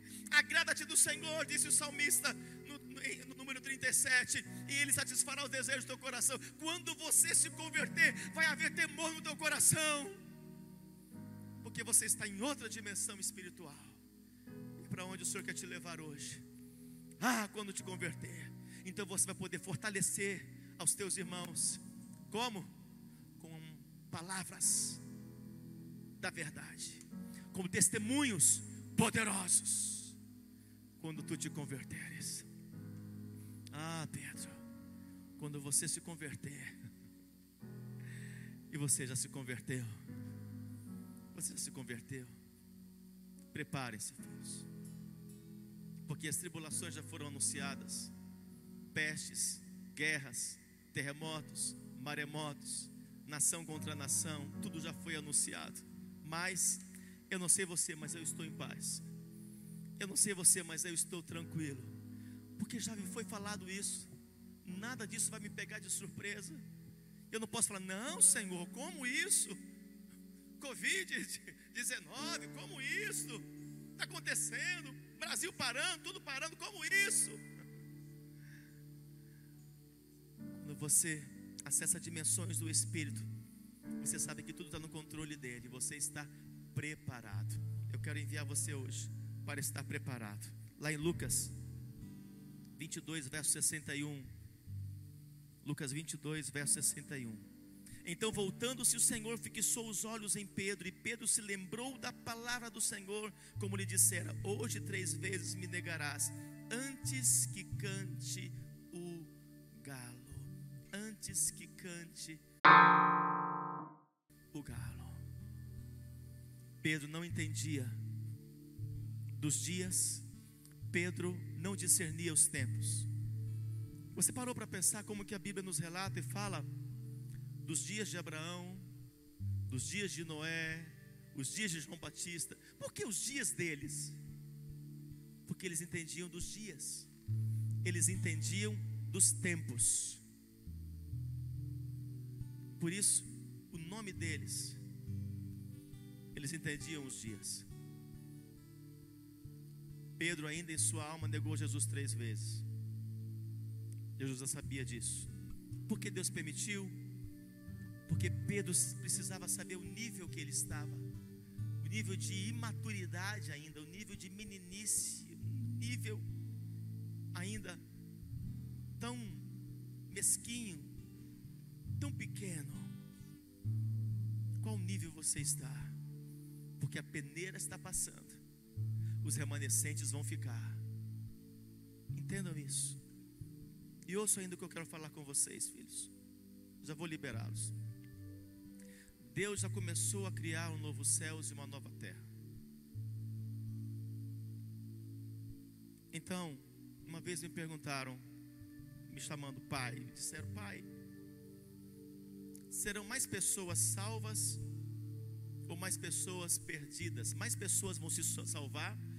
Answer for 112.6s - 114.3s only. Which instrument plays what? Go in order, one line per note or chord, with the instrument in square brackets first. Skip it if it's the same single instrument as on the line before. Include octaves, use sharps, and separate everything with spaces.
[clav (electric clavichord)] D3 D#3 F3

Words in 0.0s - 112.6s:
Agrada-te do Senhor, disse o salmista no, no, no, número 37, e Ele satisfará os desejos do teu coração. Quando você se converter, vai haver temor no teu coração porque você está em outra dimensão espiritual. E para onde o Senhor quer te levar hoje? Ah, quando te converter, então você vai poder fortalecer aos teus irmãos. Como? Com palavras da verdade, como testemunhos poderosos. Quando tu te converteres. Ah, Pedro, quando você se converter, e você já se converteu você se converteu? Preparem-se, filhos, porque as tribulações já foram anunciadas pestes, guerras, terremotos, maremotos, nação contra nação, tudo já foi anunciado. Mas eu não sei você, mas eu estou em paz. Eu não sei você, mas eu estou tranquilo, porque já me foi falado isso. Nada disso vai me pegar de surpresa. Eu não posso falar, não, Senhor, como isso? Covid-19, como isso? está acontecendo? Brasil parando, tudo parando, como isso? Quando você acessa dimensões do Espírito, você sabe que tudo está no controle dele, você está preparado. Eu quero enviar você hoje para estar preparado. Lá em Lucas 22, verso 61. Lucas 22, verso 61. Então, voltando-se, o Senhor fixou os olhos em Pedro, e Pedro se lembrou da palavra do Senhor, como lhe dissera: Hoje três vezes me negarás, antes que cante o galo. Antes que cante